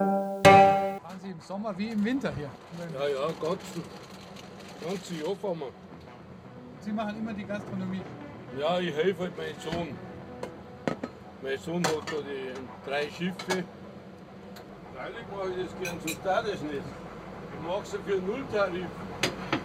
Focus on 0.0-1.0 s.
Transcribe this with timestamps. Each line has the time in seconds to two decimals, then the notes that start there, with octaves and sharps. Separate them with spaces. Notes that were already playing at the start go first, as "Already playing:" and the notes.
Already playing: G3
0.45 G3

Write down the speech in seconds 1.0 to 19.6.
Fahren Sie im Sommer wie im Winter hier. Ja, ja, ganz, ganze Jahr fahren wir. Sie machen immer die Gastronomie. Ja, ich helfe halt meinem Sohn. Mein Sohn hat da die drei Schiffe. Freilich mache ich das gern, sonst darf das nicht. Ich mache es ja für Nulltarif.